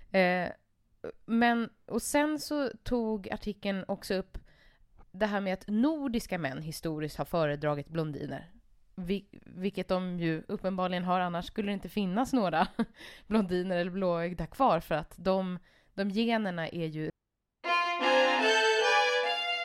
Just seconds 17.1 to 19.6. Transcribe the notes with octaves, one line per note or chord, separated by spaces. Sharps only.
F4
C4 D4 F4 G#5 A#5
A4 E5 A5 F#6 G6
B4 D5 G#5
F5